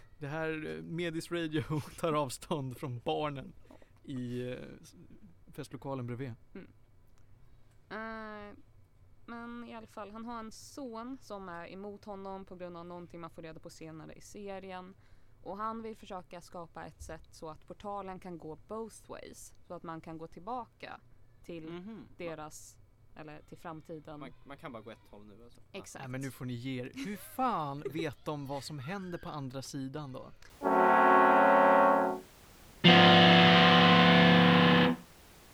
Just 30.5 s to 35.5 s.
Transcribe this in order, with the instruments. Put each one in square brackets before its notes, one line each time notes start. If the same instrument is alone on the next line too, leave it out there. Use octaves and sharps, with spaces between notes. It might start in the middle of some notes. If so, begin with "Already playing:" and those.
[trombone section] F#2 F#3 A3 C4 C#4
[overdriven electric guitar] F3 B3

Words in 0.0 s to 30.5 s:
Det här eh, Medis Radio tar avstånd från barnen i eh, festlokalen bredvid. Eh, men i alla fall, han har en son som är emot honom på grund av någonting man får reda på senare i serien. Och han vill försöka skapa ett sätt så att portalen kan gå both ways. Så att man kan gå tillbaka till Mhm. deras, eller till framtiden. Man, man kan bara gå ett håll nu alltså. Exakt. Nej men nu får ni ge er. Hur fan vet de vad som händer på andra sidan då?